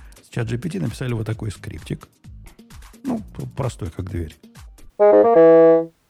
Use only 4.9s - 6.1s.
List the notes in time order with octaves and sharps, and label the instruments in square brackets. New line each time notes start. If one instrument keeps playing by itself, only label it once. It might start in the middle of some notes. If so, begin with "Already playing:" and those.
[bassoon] G#3
G#2
A#3
E3